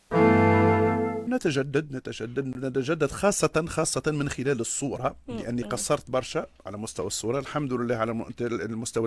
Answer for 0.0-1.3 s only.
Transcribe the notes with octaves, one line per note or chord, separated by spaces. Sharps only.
G2 E3 A3 B3 A4 F5